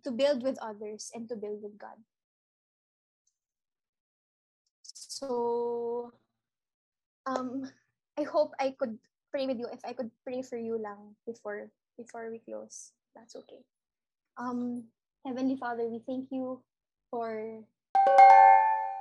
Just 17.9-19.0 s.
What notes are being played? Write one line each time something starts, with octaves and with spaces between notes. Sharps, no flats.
G5
C#5
G5
A5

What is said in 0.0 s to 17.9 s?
to build with others and to build with God. So, um, I hope I could pray with you. If I could pray for you lang before before we close, that's okay. Um, Heavenly Father, we thank you for